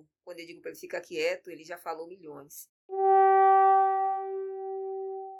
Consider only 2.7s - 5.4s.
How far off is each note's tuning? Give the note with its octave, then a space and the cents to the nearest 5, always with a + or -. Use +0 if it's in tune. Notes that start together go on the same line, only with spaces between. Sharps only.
G4 -25
G4 -30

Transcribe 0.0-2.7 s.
quando eu digo para ele ficar quieto, ele já falou milhões.